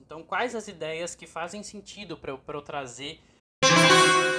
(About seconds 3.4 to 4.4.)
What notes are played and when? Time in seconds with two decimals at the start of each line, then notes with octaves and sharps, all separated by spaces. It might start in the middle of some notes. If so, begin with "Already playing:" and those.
3.63 C4
3.69 E3
3.76 E4
3.83 C4
3.90 F#4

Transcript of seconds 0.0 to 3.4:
Então, quais as ideias que fazem sentido para eu, eu trazer,